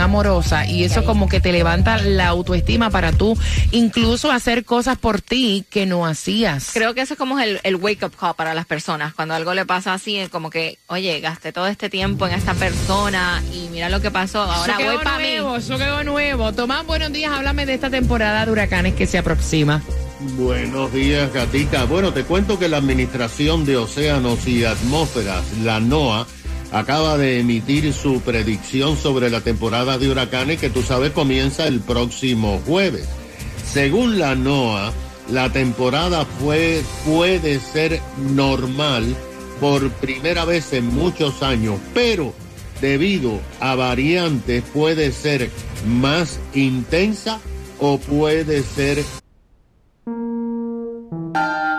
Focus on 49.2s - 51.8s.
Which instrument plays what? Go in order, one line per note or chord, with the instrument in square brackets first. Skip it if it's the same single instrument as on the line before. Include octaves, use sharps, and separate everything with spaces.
[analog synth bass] A#3
E3
[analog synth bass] D#4 [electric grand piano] G5 A5 F6